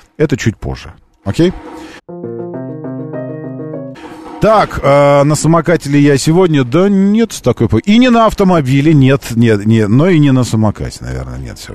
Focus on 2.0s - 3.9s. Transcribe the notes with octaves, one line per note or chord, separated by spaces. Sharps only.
F3
A#2
F3
C3
D#3
C3
D#3
C3 D#5
D#3
C3
D#3
C3 C#5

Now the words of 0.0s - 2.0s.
это чуть позже. Окей?